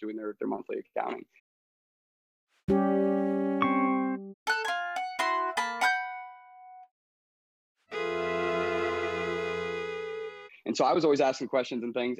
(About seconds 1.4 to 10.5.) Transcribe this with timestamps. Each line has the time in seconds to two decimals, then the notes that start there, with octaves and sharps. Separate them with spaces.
2.68 G3 C#4 G4
3.62 C4 C#6
4.47 A4 F#6
4.65 F4 G#5
4.96 F#5
5.19 E4 F#4 C6
5.57 A#3 A5 B5
5.81 F#5 B5 F#6 G6
7.92 F2 F4 G#4 A4 B4 E5